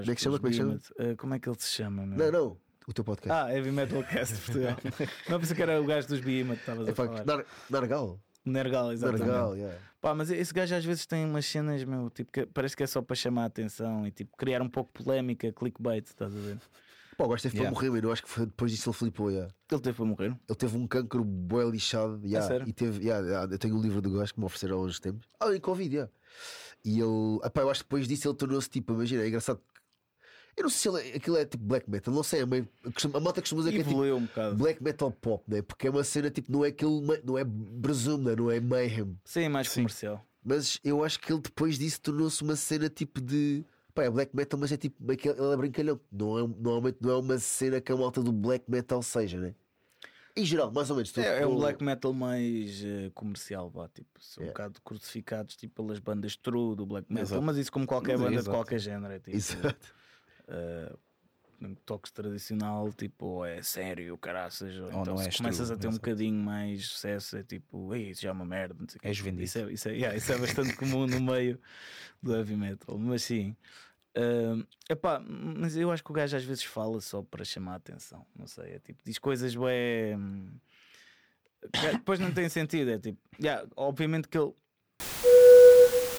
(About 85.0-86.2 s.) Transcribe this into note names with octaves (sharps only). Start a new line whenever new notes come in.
B4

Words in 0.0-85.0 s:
Como é que chama? Como é, que, chama? Uh, como é que ele se chama? Meu? Não, não. O teu podcast. Ah, Heavy Metal Cast de Portugal. não pensei que era o gajo dos Behemoth que estavas a falar. Nar Nargal. Nergal, exatamente. Nergal, yeah. Pá, mas esse gajo às vezes tem umas cenas, meu, tipo, que parece que é só para chamar a atenção e tipo criar um pouco polémica, clickbait, estás a ver? Pá, o gajo teve yeah. para morrer, eu acho que foi, depois disso ele flipou. Yeah. Ele teve para morrer? Ele teve um cancro boi lixado. Yeah, é e teve, yeah, yeah, eu tenho o um livro do gajo que me ofereceram há uns tempos. Ah, em Covid, yeah. E ele, epá, eu acho que depois disso ele tornou-se tipo, imagina, é engraçado eu não sei se ele, é, aquilo é tipo black metal, não sei, a, meio, a malta costuma dizer que é tipo um black metal pop, né? porque é uma cena tipo, não é aquele, não é Brazumna, não é Mayhem. Sim, é mais Sim. comercial. Mas eu acho que ele depois disso tornou-se uma cena tipo de. Pá, é black metal, mas é tipo. Ele é brincalhão. Não é, normalmente não é uma cena que a malta do black metal seja, né? Em geral, mais ou menos. É, é um black metal mais uh, comercial, vá, tipo, são yeah. um bocado crucificados tipo, pelas bandas true do black metal, Exato. mas isso como qualquer mas, banda de qualquer género. É, tipo, Exato. Uh, toques tradicional, tipo, ou é sério, caraças, ou, ou então se começas a ter um bocadinho mais sucesso, é tipo, Ei, isso já é uma merda, não sei És vendido. Isso é, isso, é, yeah, isso é bastante comum no meio do heavy metal, mas sim. Uh, epá, mas eu acho que o gajo às vezes fala só para chamar a atenção, não sei, é tipo, diz coisas bué. Hum, depois não tem sentido, é tipo, yeah, obviamente que ele